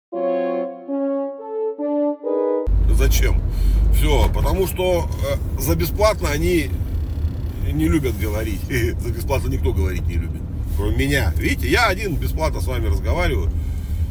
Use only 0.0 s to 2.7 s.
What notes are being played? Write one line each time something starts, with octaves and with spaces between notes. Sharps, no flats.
F#3 C4 F4 C#5
C#4
A4
D4
D#4 G#4 A#4 B4